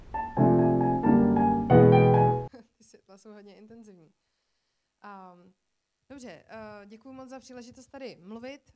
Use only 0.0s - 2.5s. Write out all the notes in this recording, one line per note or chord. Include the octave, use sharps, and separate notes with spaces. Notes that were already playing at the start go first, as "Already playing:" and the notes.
A5
C3 F3 A3 D4 G#5
G#5
G#5
F#2 D3 G3 A#3 A5
G#5
E2 B2 G#3 B3 F#5
G5
G#5